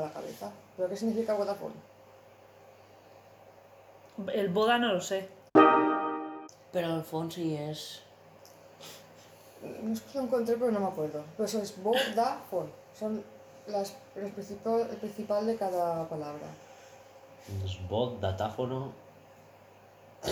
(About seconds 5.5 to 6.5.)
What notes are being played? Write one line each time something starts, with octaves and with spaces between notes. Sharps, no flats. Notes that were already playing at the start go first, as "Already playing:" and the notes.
D#4 G4 A#4 D#5